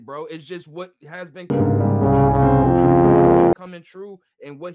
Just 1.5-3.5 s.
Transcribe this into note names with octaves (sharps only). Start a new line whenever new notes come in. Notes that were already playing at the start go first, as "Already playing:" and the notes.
Already playing: G2 C#3 A#3
G#2
G3
C2 C#3
C2
C#3
C4
F2 C4
C#3
G#3
A#3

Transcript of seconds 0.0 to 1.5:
bro. It's just what has been